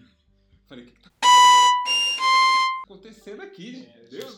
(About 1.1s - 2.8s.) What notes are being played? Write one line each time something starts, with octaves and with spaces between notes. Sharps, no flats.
B5
F7
C6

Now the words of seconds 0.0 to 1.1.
Falei, o que, que tá